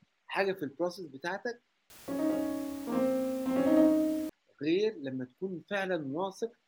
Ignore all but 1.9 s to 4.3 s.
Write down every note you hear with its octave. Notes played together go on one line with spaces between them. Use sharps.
C#4
D#4
C#4
A#3
C4
C4
C#4
D#4
D#4